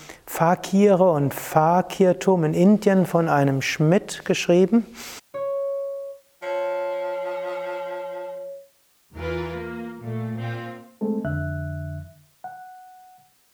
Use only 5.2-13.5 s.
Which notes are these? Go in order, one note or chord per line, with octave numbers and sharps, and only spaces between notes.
C#5
F3 C#5
E2 E3 F4 A#4 B4
A#3
A#2 A3
A#2 C4 F4
G#3 A3 C4 A4
F2 D3 E5 F#6
F#5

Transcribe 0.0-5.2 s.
Fakire und Fakirtum in Indien von einem Schmidt geschrieben.